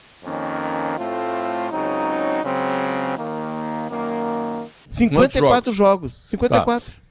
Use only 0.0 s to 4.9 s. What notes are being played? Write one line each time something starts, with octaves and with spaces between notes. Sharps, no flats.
F2 D#3 A#3 C#4
A2 A3 C4 F4
C#2 C#3 F#3 C4 D#4
C#2 C#3 F#3 C4
D#2 D#3 A#3
F#2 D#3 A#3